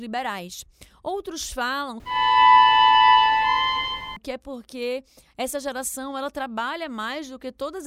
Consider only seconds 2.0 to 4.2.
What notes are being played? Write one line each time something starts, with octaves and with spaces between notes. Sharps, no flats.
A5 B5
C6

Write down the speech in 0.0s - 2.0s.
liberais. Outros falam